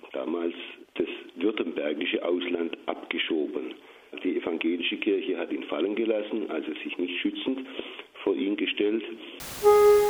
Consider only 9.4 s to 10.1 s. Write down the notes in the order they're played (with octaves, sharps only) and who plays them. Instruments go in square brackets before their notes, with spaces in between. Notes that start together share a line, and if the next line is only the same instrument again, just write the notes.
[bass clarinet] G#4